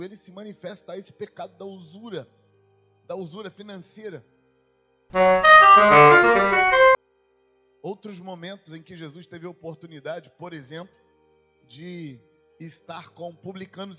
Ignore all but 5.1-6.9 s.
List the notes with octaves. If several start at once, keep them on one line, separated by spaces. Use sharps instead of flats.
F#3
D#5
G4
G#3
D3
F4
A#3
G3
F#4
C5